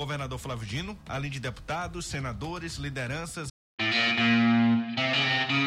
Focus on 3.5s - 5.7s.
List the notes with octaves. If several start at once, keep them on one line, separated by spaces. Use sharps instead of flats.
A2
A#2
A#2
C3
C#3
C3
C#3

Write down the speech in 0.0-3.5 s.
governador Flávio Dino, além de deputados, senadores, lideranças,